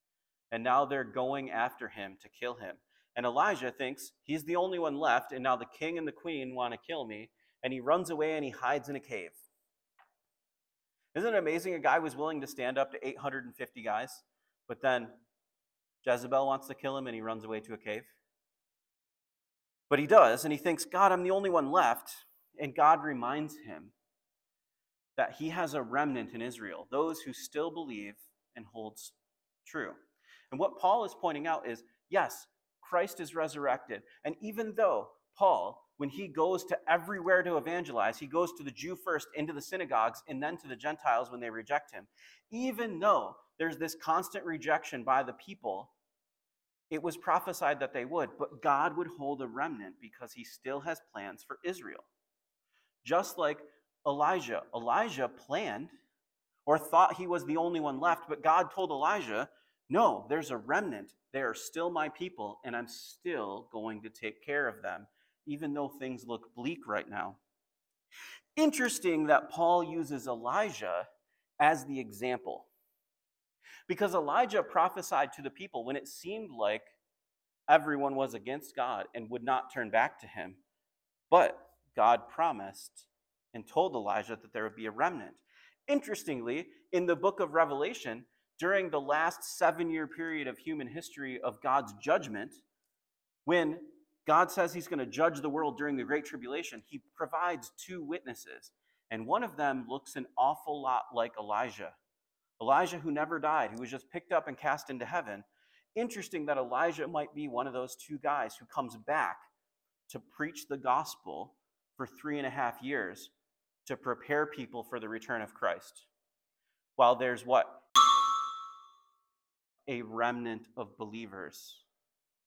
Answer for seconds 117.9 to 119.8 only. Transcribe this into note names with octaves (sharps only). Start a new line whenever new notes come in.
C#6 D6 E6